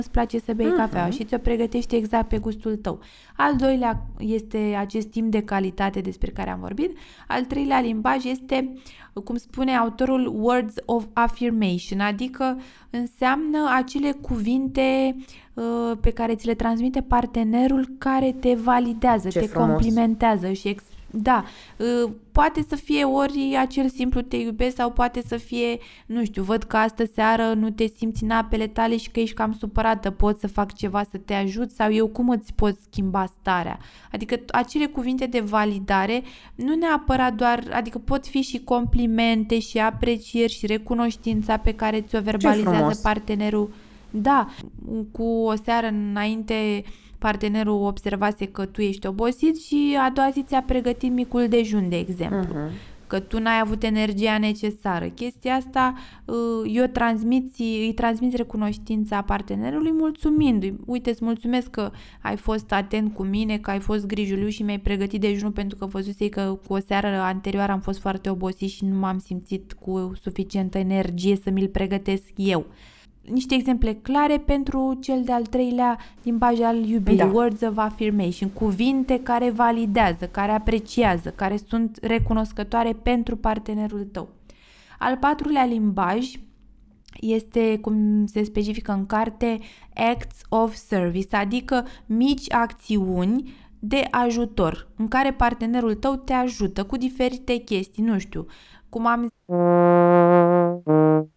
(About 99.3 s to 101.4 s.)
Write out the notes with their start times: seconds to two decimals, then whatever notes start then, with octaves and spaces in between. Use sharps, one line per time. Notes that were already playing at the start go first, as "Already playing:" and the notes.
99.51 F3
100.88 D#3